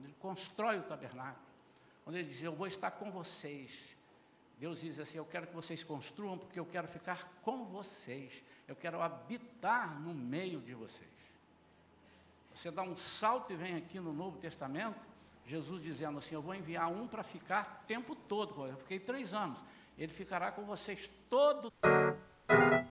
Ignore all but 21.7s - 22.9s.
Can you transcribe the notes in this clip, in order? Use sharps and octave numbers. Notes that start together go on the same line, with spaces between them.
D3 F#3 A#3 D#5
C3 D#3 G#3 B3 E5
F5
E5